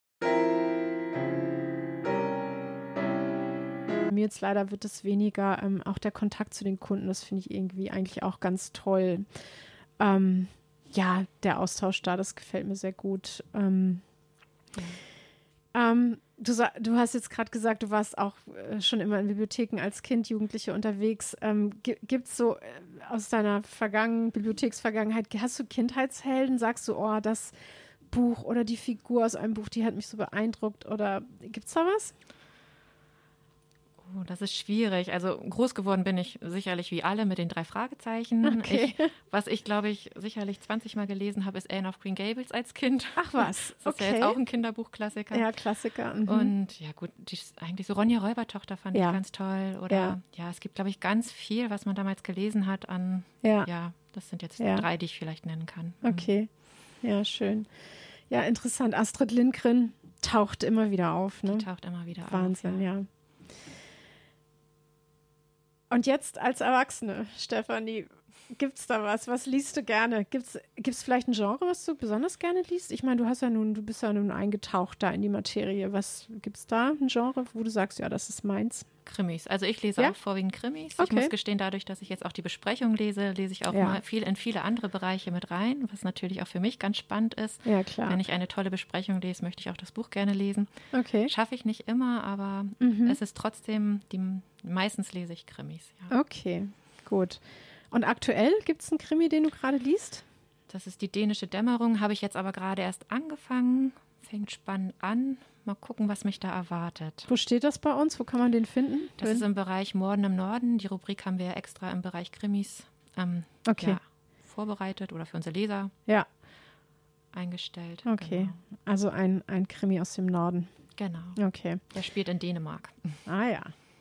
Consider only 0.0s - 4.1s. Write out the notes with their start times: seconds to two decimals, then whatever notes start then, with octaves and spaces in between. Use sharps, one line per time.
0.21 F3 C4 E4 A#4
1.13 C#3 F3 C4 E4
2.04 C3 G3 C#4 A#4
2.96 C3 G3 C#4 E4
3.88 F3 G#3 E4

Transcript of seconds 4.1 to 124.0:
mir jetzt leider, wird es weniger, ähm, auch der Kontakt zu den Kunden, das finde ich irgendwie eigentlich auch ganz toll. Ähm, ja, der Austausch da, das gefällt mir sehr gut. Ähm. Ähm, Du, du hast jetzt gerade gesagt, du warst auch äh, schon immer in Bibliotheken als Kind, Jugendliche unterwegs. Ähm, Gibt es so äh, aus deiner Vergangen Bibliotheksvergangenheit, hast du Kindheitshelden? Sagst du, oh, das Buch oder die Figur aus einem Buch, die hat mich so beeindruckt? Oder gibt es da was? Oh, das ist schwierig. Also groß geworden bin ich sicherlich wie alle mit den drei Fragezeichen. Okay. Ich, was ich, glaube ich, sicherlich 20 Mal gelesen habe, ist Anne of Green Gables als Kind. Ach was. Das ist ja jetzt auch ein Kinderbuchklassiker. Ja, Klassiker. Mhm. Und ja gut, die, eigentlich so Ronja Räubertochter fand ja. ich ganz toll. Oder ja, ja es gibt, glaube ich, ganz viel, was man damals gelesen hat an, ja, ja das sind jetzt drei, die ich vielleicht nennen kann. Mhm. Okay. Ja, schön. Ja, interessant. Astrid Lindgren taucht immer wieder auf. Ne? Die taucht immer wieder Wahnsinn, auf. Wahnsinn, ja. Und jetzt als Erwachsene, Stefanie, gibt's da was? Was liest du gerne? Gibt's gibt's vielleicht ein Genre, was du besonders gerne liest? Ich meine, du hast ja nun, du bist ja nun eingetaucht da in die Materie. Was gibt's da ein Genre, wo du sagst, ja, das ist meins? Krimis. Also ich lese ja? auch vorwiegend Krimis. Okay. Ich muss gestehen, dadurch, dass ich jetzt auch die Besprechung lese, lese ich auch ja. mal viel in viele andere Bereiche mit rein, was natürlich auch für mich ganz spannend ist. Ja, klar. Wenn ich eine tolle Besprechung lese, möchte ich auch das Buch gerne lesen. Okay. Schaffe ich nicht immer, aber mhm. es ist trotzdem, die, meistens lese ich Krimis. Ja. Okay, gut. Und aktuell gibt es einen Krimi, den du gerade liest? Das ist die dänische Dämmerung, habe ich jetzt aber gerade erst angefangen. Fängt spannend an. Mal gucken, was mich da erwartet. Wo steht das bei uns? Wo kann man den finden? Das ist im Bereich Morden im Norden. Die Rubrik haben wir extra im Bereich Krimis ähm, okay. ja, vorbereitet oder für unsere Leser ja. eingestellt. Okay, genau. also ein, ein Krimi aus dem Norden. Genau. Okay. Der spielt in Dänemark. Ah ja.